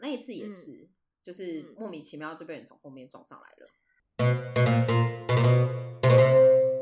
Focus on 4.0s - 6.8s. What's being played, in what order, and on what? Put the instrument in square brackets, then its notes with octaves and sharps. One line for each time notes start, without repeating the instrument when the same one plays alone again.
[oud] B2
B2
A#2
A#2
B2
A#2
B2
C3
B2
C3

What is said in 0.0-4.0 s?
那一次也是，就是嗯莫名其妙就被人从后面撞上来了。